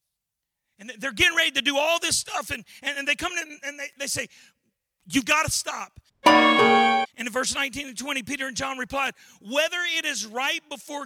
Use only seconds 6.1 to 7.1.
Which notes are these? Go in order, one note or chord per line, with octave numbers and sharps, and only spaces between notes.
A#3 D#4 C#5 D5 F#5 A#5 B5 C#6
A#3 G#4 A4 G5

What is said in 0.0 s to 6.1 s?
And they're getting ready to do all this stuff. And, and, and they come in and they, they say, You've got to stop.